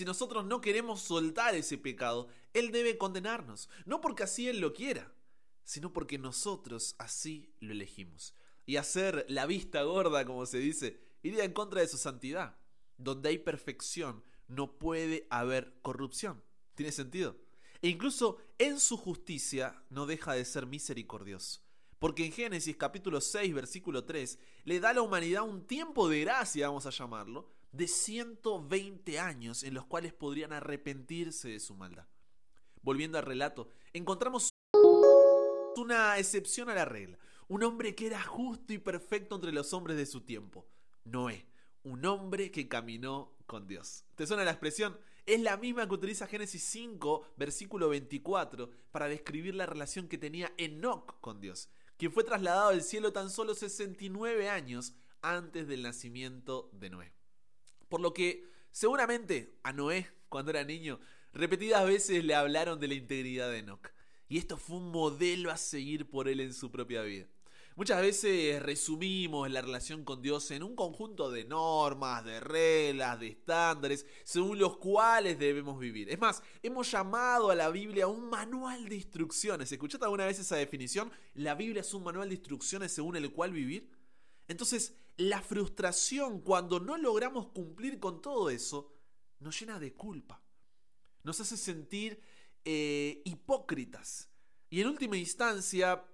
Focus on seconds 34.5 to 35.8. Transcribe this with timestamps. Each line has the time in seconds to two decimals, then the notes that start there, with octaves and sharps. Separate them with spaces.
34.74 G#4
34.84 F4
34.93 G#4
35.03 C#5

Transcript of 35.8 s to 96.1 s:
una excepción a la regla. Un hombre que era justo y perfecto entre los hombres de su tiempo. Noé, un hombre que caminó con Dios. ¿Te suena la expresión? Es la misma que utiliza Génesis 5, versículo 24, para describir la relación que tenía Enoch con Dios, quien fue trasladado al cielo tan solo 69 años antes del nacimiento de Noé. Por lo que seguramente a Noé, cuando era niño, repetidas veces le hablaron de la integridad de Enoch. Y esto fue un modelo a seguir por él en su propia vida. Muchas veces resumimos la relación con Dios en un conjunto de normas, de reglas, de estándares, según los cuales debemos vivir. Es más, hemos llamado a la Biblia un manual de instrucciones. ¿Escuchaste alguna vez esa definición? La Biblia es un manual de instrucciones según el cual vivir. Entonces, la frustración cuando no logramos cumplir con todo eso nos llena de culpa. Nos hace sentir eh, hipócritas. Y en última instancia,